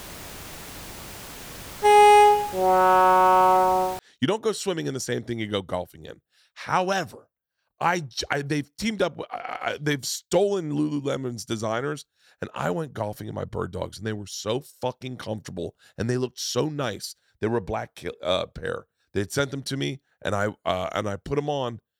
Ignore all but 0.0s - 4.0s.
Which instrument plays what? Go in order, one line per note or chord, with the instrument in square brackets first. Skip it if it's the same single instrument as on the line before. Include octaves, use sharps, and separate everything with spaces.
[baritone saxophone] G#4
[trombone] F#3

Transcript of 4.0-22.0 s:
You don't go swimming in the same thing you go golfing in. However, I they've teamed up. I- I- They've stolen Lululemon's designers, and I went golfing in my bird dogs, and they were so fucking comfortable, and they looked so nice. They were a black uh, pair. They had sent them to me, and I uh, and I put them on,